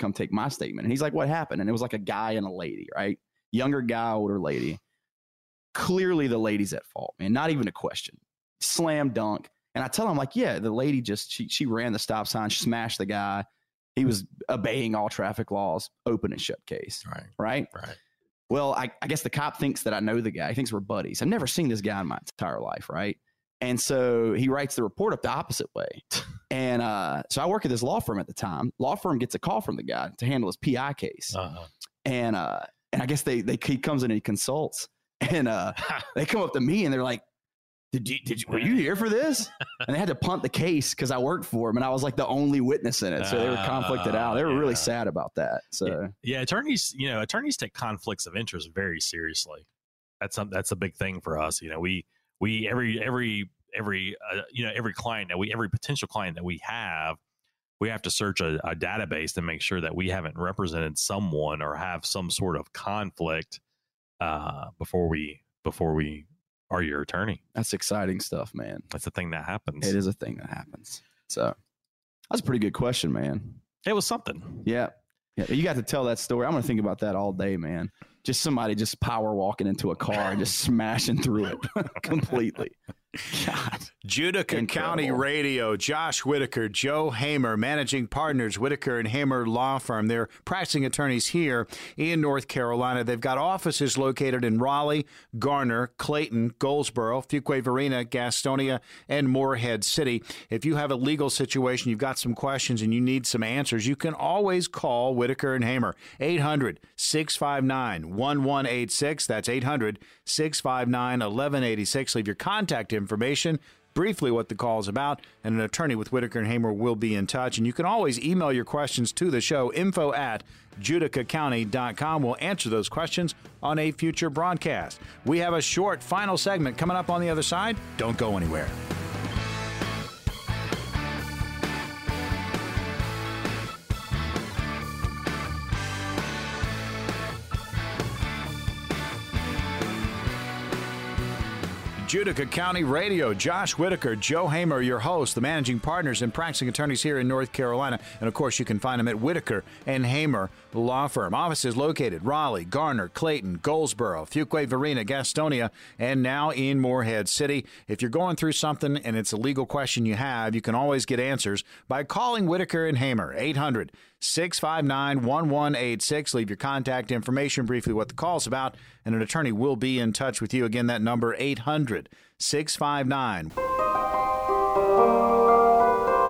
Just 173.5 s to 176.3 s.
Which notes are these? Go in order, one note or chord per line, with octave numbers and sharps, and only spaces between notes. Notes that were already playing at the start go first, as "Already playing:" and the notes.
C5
D#5
G5
C6
G4
G3
A#3
D6
F5
B4
C5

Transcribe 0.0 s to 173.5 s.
come take my statement, and he's like, "What happened?" And it was like a guy and a lady, right? Younger guy, older lady. Clearly, the lady's at fault, man. Not even a question. Slam dunk. And I tell him, like, yeah, the lady just she she ran the stop sign, she smashed the guy. He was obeying all traffic laws, open and shut case. Right. Right. Right. Well, I, I guess the cop thinks that I know the guy. He thinks we're buddies. I've never seen this guy in my entire life. Right. And so he writes the report up the opposite way. And uh, so I work at this law firm at the time. Law firm gets a call from the guy to handle his PI case. Uh-huh. And uh, and I guess they they he comes in and he consults. And uh, they come up to me and they're like, did you, did you, were you here for this? And they had to punt the case because I worked for them and I was like the only witness in it. So they were conflicted out. They were really sad about that. So yeah. yeah, attorneys, you know, attorneys take conflicts of interest very seriously. That's some, that's a big thing for us. You know, we we every every every uh, you know every client that we every potential client that we have, we have to search a, a database to make sure that we haven't represented someone or have some sort of conflict uh, before we before we are your attorney. that's exciting stuff, man. That's a thing that happens. It is a thing that happens. So that's a pretty good question, man. It was something. Yeah. Yeah. You got to tell that story. I'm going to think about that all day, man. Just somebody just power walking into a car and just smashing through it completely. God. Judica Incredible. County Radio, Josh Whitaker, Joe Hamer, managing partners, Whitaker and Hamer Law Firm. They're practicing attorneys here in North Carolina. They've got offices located in Raleigh, Garner, Clayton, Goldsboro, Fuquay Varina, Gastonia, and Morehead City. If you have a legal situation, you've got some questions, and you need some answers, you can always call Whitaker and Hamer. 800 659 1186. That's 800 659 1186. Leave your contact information briefly what the call is about, and an attorney with Whitaker and Hamer will be in touch. And you can always email your questions to the show, info at judicacounty.com. We'll answer those questions on a future broadcast. We have a short final segment coming up on the other side. Don't go anywhere. Judica County Radio. Josh Whitaker, Joe Hamer, your host, the managing partners and practicing attorneys here in North Carolina. And of course, you can find them at Whitaker and Hamer Law Firm. Offices located Raleigh, Garner, Clayton, Goldsboro, Fuquay Varina, Gastonia, and now in Morehead City. If you're going through something and it's a legal question you have, you can always get answers by calling Whitaker and Hamer, 800 659 1186. Leave your contact information, briefly what the call's about, and an attorney will be in touch with you. Again, that number 800 659